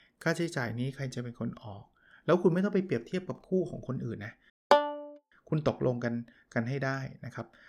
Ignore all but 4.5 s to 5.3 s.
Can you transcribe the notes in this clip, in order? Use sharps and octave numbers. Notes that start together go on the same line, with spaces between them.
D4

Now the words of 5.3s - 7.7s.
คุณตกลงกันกันให้ได้นะครับ